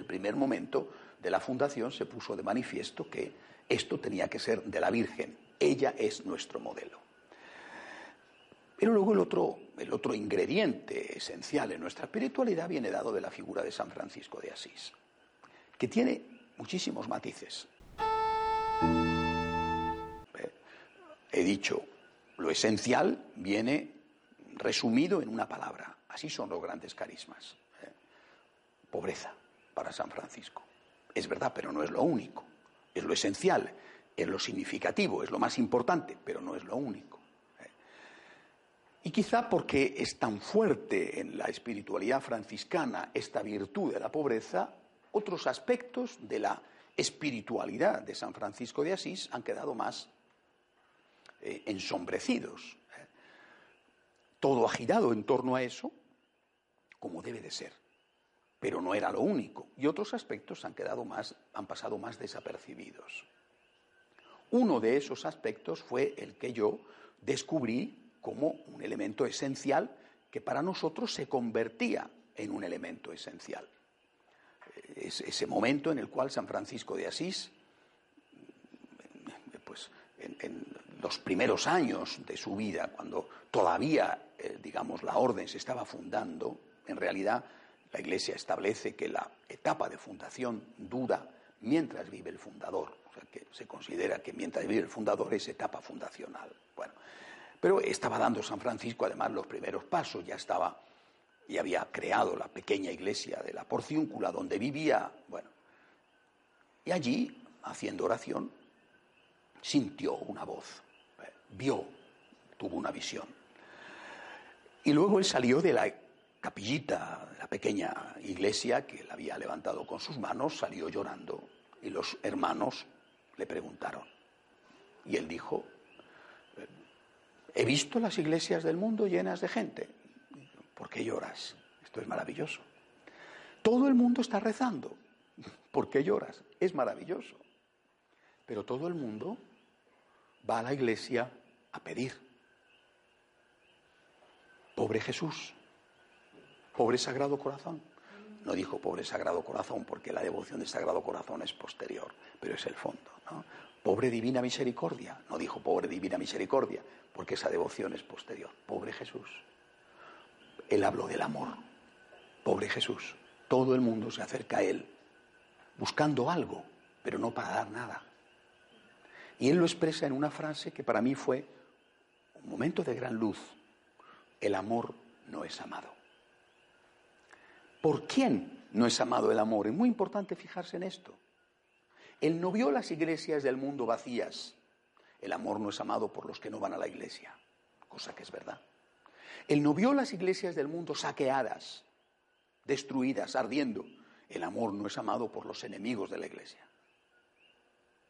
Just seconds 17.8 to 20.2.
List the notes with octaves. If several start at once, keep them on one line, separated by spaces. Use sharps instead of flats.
A4
E2 A5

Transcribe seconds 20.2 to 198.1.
¿eh? He dicho lo esencial viene resumido en una palabra. Así son los grandes carismas. ¿eh? Pobreza para San Francisco. Es verdad, pero no es lo único. Es lo esencial, es lo significativo, es lo más importante, pero no es lo único. ¿eh? Y quizá porque es tan fuerte en la espiritualidad franciscana esta virtud de la pobreza, otros aspectos de la espiritualidad de San Francisco de Asís han quedado más eh, ensombrecidos. ¿eh? Todo ha girado en torno a eso, como debe de ser. Pero no era lo único. Y otros aspectos han quedado más, han pasado más desapercibidos. Uno de esos aspectos fue el que yo descubrí como un elemento esencial que para nosotros se convertía en un elemento esencial. Es ese momento en el cual San Francisco de Asís, pues en, los primeros años de su vida, cuando todavía, eh, digamos, la orden se estaba fundando, en realidad la Iglesia establece que la etapa de fundación dura mientras vive el fundador. O sea, que se considera que mientras vive el fundador es etapa fundacional. Bueno, pero estaba dando San Francisco además los primeros pasos, ya estaba y había creado la pequeña iglesia de la Porciúncula donde vivía, bueno, Y allí, haciendo oración, sintió una voz, eh, vio, tuvo una visión. Y luego él salió de la capillita, la pequeña iglesia que él había levantado con sus manos, salió llorando y los hermanos le preguntaron. Y él dijo, he visto las iglesias del mundo llenas de gente. ¿Por qué lloras? Esto es maravilloso. Todo el mundo está rezando. ¿Por qué lloras? Es maravilloso. Pero todo el mundo va a la iglesia a pedir. Pobre Jesús, pobre Sagrado Corazón. No dijo pobre Sagrado Corazón porque la devoción de Sagrado Corazón es posterior, pero es el fondo. ¿no? Pobre Divina Misericordia. No dijo pobre Divina Misericordia porque esa devoción es posterior. Pobre Jesús. Él habló del amor. Pobre Jesús. Todo el mundo se acerca a Él buscando algo, pero no para dar nada. Y Él lo expresa en una frase que para mí fue un momento de gran luz. El amor no es amado. ¿Por quién no es amado el amor? Es muy importante fijarse en esto. Él no vio las iglesias del mundo vacías. El amor no es amado por los que no van a la iglesia, cosa que es verdad. Él no vio las iglesias del mundo saqueadas, destruidas, ardiendo. El amor no es amado por los enemigos de la iglesia.